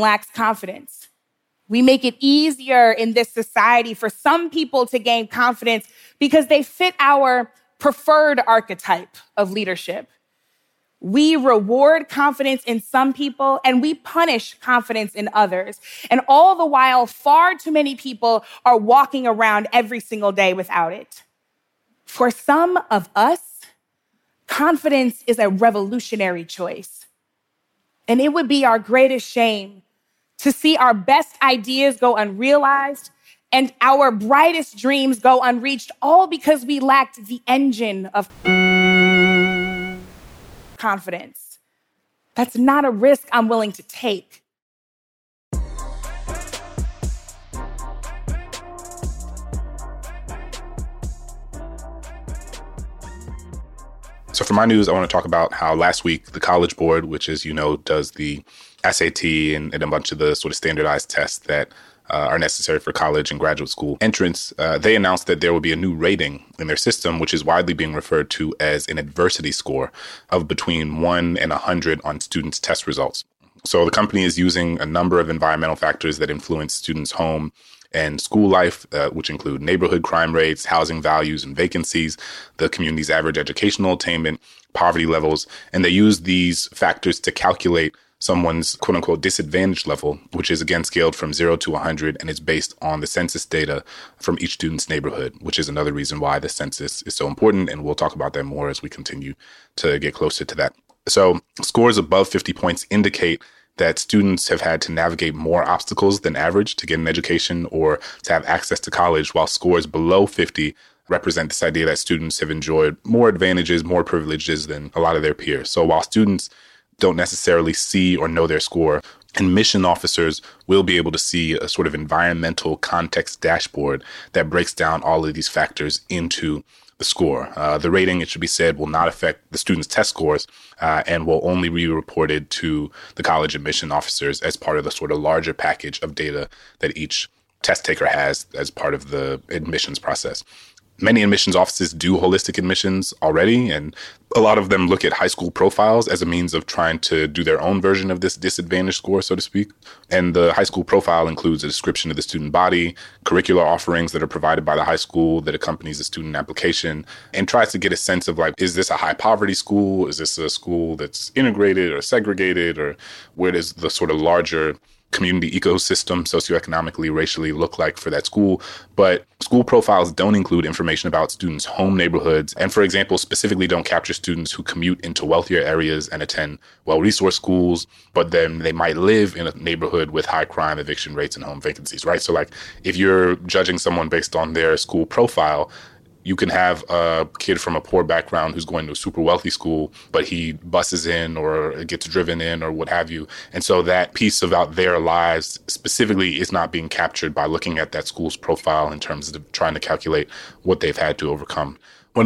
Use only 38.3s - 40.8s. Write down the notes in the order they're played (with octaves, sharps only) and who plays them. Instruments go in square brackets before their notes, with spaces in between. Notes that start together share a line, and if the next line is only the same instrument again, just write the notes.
[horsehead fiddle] F#3 F#5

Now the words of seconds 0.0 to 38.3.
lacks confidence. We make it easier in this society for some people to gain confidence because they fit our preferred archetype of leadership. We reward confidence in some people and we punish confidence in others. And all the while, far too many people are walking around every single day without it. For some of us, confidence is a revolutionary choice. And it would be our greatest shame to see our best ideas go unrealized and our brightest dreams go unreached, all because we lacked the engine of